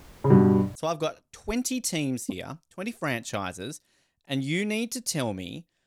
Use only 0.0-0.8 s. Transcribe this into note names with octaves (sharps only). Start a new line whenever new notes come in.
C#3
G2 B2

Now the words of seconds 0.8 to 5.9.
So I've got 20 teams here, 20 franchises, and you need to tell me